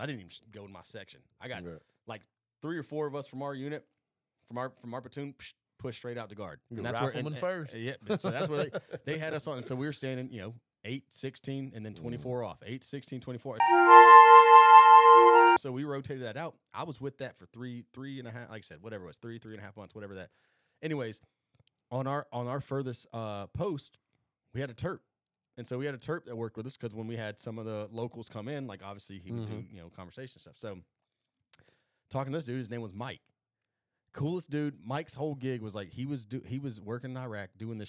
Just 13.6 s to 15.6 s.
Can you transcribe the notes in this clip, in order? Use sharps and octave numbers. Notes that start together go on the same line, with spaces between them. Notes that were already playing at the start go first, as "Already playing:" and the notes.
Already playing: G5 A#5
F4
A#4 A5 C6
A#4
A#4
A#4
A#4
A#4
A#4
F4
C6
F4 G5 A#5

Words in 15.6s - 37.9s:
So we rotated that out. I was with that for three, three and a half, like I said, whatever it was, three, three and a half months, whatever that. Anyways, on our on our furthest uh, post, we had a terp. And so we had a terp that worked with us because when we had some of the locals come in, like obviously he would do, you know, conversation stuff. So talking to this dude, his name was Mike coolest dude. Mike's whole gig was like he was do he was working in Iraq doing this